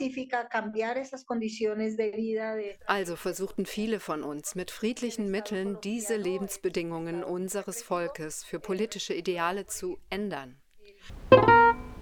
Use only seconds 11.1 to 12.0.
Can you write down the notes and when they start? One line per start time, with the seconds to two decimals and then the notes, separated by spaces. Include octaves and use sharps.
11.32 C5
11.37 G#4
11.42 A4
11.48 A#4